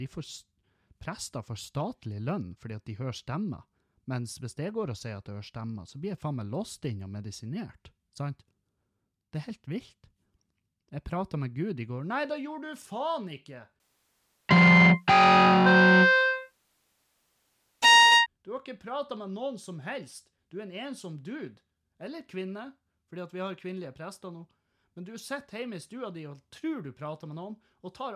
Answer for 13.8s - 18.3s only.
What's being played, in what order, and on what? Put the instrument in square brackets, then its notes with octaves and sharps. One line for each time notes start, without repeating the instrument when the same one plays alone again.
[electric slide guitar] F3 G3 [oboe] C6
[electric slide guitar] F#3 G5 [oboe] G#4
[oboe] C5
[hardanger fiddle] A#5